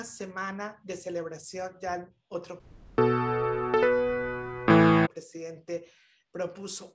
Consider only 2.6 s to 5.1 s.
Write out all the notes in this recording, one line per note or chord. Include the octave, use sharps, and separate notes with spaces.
B2 A4
A4
B4
A2 E3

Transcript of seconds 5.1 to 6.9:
presidente propuso